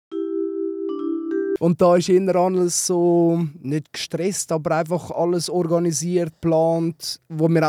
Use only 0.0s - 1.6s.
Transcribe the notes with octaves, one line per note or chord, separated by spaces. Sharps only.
E4 G4
D4
E4
G4